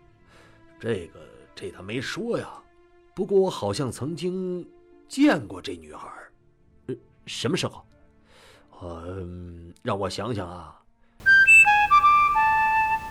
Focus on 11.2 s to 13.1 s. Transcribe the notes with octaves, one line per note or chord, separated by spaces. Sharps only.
G6
E7
G#5
D6
D6
A5